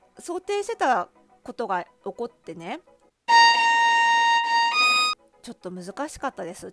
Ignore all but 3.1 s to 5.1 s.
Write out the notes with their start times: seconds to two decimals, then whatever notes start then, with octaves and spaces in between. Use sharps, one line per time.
3.30 A#5
3.58 A#5
4.46 A#5
4.74 D#6